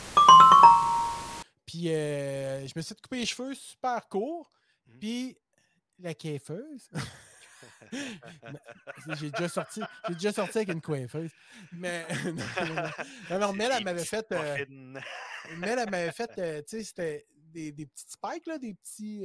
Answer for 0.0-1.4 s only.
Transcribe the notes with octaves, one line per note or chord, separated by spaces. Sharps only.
D6
C6
E6
C#6
A#5